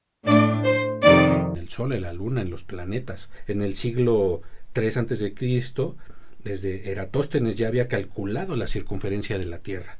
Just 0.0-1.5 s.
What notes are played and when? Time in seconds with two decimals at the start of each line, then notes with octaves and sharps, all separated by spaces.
0.26 A2 A3 D4 D5
0.64 C5
1.03 F2 C3 D#3 D5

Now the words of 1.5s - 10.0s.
el Sol, en la Luna, en los planetas. En el siglo III antes de Cristo, desde Eratóstenes ya había calculado la circunferencia de la Tierra.